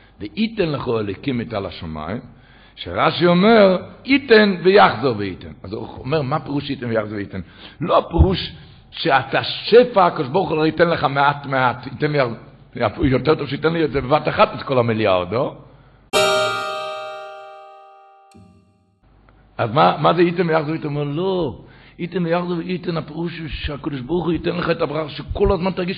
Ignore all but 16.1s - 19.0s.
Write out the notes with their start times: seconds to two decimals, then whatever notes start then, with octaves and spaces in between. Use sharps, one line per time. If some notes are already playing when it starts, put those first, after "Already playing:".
16.13 G4 A#4 D#5 E5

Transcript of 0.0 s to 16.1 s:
וייתן לך אליקים את על השמיים, שרש"י אומר, ייתן ויחזור וייתן. אז הוא אומר, מה פירוש ייתן ויחזור וייתן? לא הפירוש שאתה שפע, הקדוש ברוך הוא ייתן לך מעט מעט, ייתן לי, יותר טוב שייתן לי את זה בבת אחת את כל המיליארד, לא?